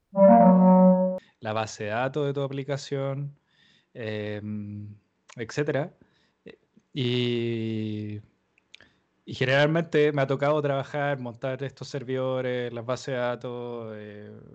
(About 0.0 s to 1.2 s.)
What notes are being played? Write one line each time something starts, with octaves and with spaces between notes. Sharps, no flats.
G3
A#3
F#3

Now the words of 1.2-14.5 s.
la base de datos de tu aplicación, em, etcétera. Y, generalmente me ha tocado trabajar, montar estos servidores, las bases de datos, eh,